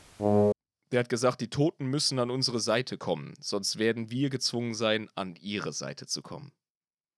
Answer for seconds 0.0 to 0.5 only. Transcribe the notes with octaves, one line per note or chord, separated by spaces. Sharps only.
G#2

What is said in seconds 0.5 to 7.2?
der hat gesagt, die Toten müssen an unsere Seite kommen, sonst werden wir gezwungen sein, an ihre Seite zu kommen.